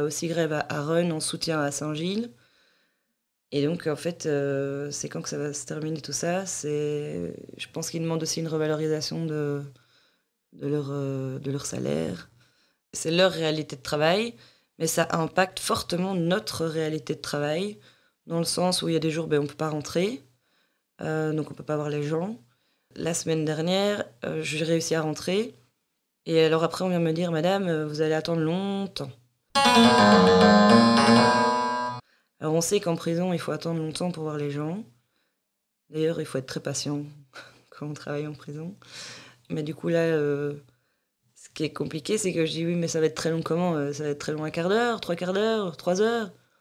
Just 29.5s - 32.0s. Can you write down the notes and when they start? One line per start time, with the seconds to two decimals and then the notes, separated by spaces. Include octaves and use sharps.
29.56 C#4
29.65 B3
29.75 A#3
29.84 B2
29.98 G#2
30.12 F#2
30.27 F#2
30.41 G#2
30.70 A#2
30.97 C#3
31.07 A#2
31.16 B2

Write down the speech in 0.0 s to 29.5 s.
aussi grève à Aron en soutien à Saint-Gilles. Et donc, en fait, euh, c'est quand que ça va se terminer tout ça? Je pense qu'ils demandent aussi une revalorisation de, de, leur, de leur salaire. C'est leur réalité de travail, mais ça impacte fortement notre réalité de travail dans le sens où il y a des jours, ben, on ne peut pas rentrer, euh, donc on ne peut pas voir les gens. La semaine dernière, euh, j'ai réussi à rentrer, et alors après on vient me dire, Madame, euh, vous allez attendre longtemps.